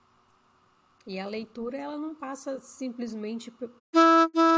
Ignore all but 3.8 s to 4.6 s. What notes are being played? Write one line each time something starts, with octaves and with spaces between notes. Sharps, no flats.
E4
E4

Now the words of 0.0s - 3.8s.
E a leitura, ela não passa simplesmente